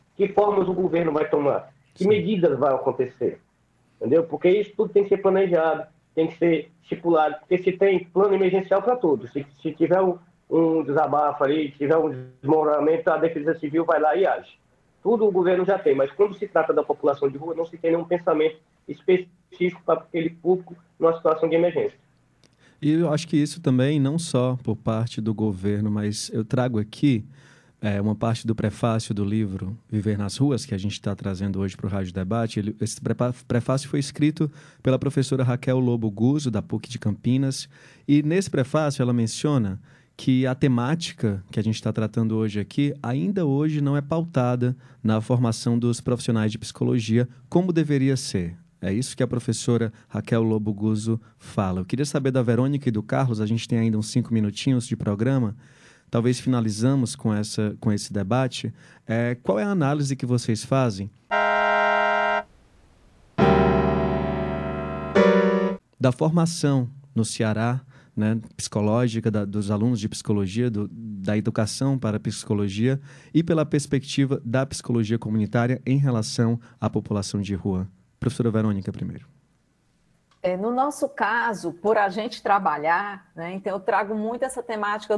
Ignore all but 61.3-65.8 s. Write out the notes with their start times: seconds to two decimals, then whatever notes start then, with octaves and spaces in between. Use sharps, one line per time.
61.31 G#3 E5 F5 G5 A#5
63.38 D2 C3 F#3 G3 A#4 G5
65.15 F#3 G3 A#4 B4 C#5 D5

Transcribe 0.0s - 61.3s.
Que formas o governo vai tomar? Que Sim. medidas vão acontecer? Entendeu? Porque isso tudo tem que ser planejado, tem que ser estipulado, porque se tem plano emergencial para tudo, se, se tiver um, um desabafo ali, tiver um desmoronamento, a Defesa Civil vai lá e age. Tudo o governo já tem, mas quando se trata da população de rua, não se tem nenhum pensamento específico para aquele público numa situação de emergência. E eu acho que isso também, não só por parte do governo, mas eu trago aqui é, uma parte do prefácio do livro Viver nas Ruas, que a gente está trazendo hoje para o Rádio Debate. Ele, esse prefácio foi escrito pela professora Raquel Lobo Guzzo, da PUC de Campinas, e nesse prefácio ela menciona que a temática que a gente está tratando hoje aqui ainda hoje não é pautada na formação dos profissionais de psicologia como deveria ser. É isso que a professora Raquel Lobo Guzzo fala. Eu queria saber da Verônica e do Carlos, a gente tem ainda uns cinco minutinhos de programa, talvez finalizamos com, essa, com esse debate. É, qual é a análise que vocês fazem